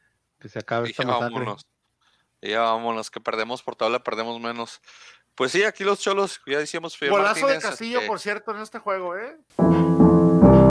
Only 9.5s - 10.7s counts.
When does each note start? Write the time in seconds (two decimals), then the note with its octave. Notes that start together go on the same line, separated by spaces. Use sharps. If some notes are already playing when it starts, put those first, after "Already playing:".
9.59 F2 E3 E4
10.00 F2 E3
10.42 C2 C3 E3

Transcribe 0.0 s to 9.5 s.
que se acabe Y esta ya masacre. vámonos. Y ya vámonos, que perdemos por tabla, perdemos menos. Pues sí, aquí los cholos, ya decíamos. Golazo de Martínez, Castillo, este, por cierto, en este juego, ¿eh?